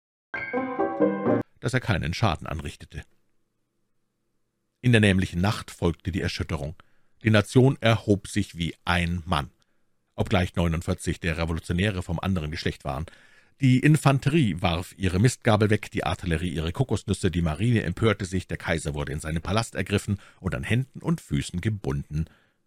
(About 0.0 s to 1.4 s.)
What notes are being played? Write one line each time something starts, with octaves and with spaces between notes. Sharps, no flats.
G6 C7 C#7
B3 C4
E4 G4 C#5
D#3 G3 B4 C5
A#2 F#3 C4 D4